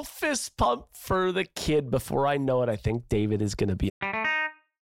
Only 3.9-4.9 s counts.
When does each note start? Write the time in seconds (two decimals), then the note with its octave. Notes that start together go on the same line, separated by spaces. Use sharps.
4.02 G3
4.13 A3
4.24 D#4